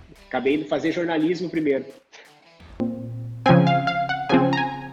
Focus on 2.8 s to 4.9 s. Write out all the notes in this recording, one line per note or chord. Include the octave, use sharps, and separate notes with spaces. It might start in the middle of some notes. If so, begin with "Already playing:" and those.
Already playing: A#2 C4
C#3 F3 C4 G#5
F5
F5
F#5
C#3 F3 C4 G#5
A#5
G#5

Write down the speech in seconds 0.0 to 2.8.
Acabei de fazer jornalismo primeiro.